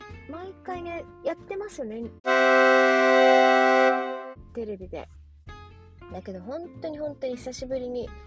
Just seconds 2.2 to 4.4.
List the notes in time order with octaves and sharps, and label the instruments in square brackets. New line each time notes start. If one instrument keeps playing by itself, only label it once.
[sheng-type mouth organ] C4 G4 C5 E5 F#5